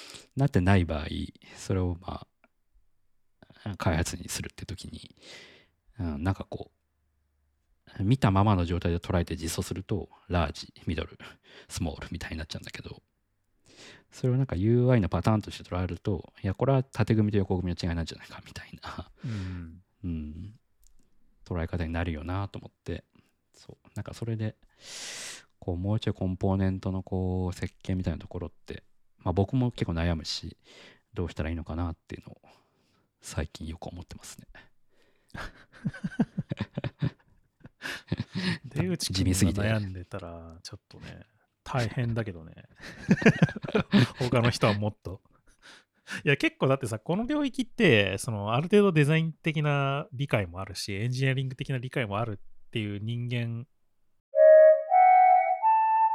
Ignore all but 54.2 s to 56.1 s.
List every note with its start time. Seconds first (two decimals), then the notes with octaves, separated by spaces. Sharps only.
54.32 C#5 D#5
54.90 E5 F#5 G5
55.59 A5